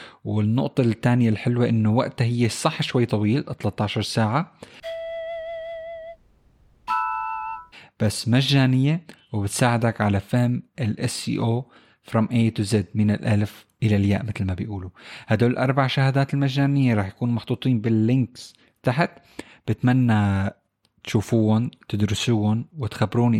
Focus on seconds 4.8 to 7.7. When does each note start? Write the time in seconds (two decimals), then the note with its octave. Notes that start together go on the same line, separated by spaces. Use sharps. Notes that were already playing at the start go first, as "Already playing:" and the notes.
4.83 E5
6.88 A5 B5 E6 F#6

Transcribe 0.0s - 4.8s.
والنقطة الثانية الحلوة إنه وقتها هي صح شوي طويل 13 ساعة